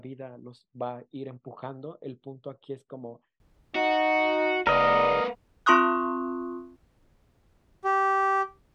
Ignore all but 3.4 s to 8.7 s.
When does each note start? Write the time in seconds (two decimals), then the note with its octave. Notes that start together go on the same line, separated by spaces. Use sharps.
3.75 D#4 F#4
4.67 F#1 A#3 A#4 B4 D5 D#5
5.66 C4 F4 C6 C#6 D#6 F#6
7.85 G4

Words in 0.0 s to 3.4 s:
vida los va a ir empujando. El punto aquí es como